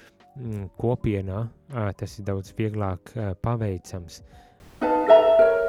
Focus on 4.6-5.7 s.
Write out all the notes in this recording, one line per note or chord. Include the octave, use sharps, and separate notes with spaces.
D#4 B4 F5 A5
A4 B4 E5 A#5
A#4 C#5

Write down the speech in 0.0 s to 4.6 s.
mm, kopienā tas ir daudz vieglāk paveicams.